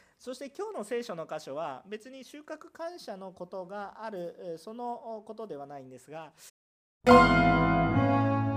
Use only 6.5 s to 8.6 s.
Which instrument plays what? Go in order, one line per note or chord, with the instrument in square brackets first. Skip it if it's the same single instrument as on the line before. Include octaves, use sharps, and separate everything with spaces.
[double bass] G#1 E3 [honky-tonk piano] B3 F5 C6
[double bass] A2 C#4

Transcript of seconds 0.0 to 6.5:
そして今日の聖書の箇所は別に収穫感謝のことがあるそのことではないんですが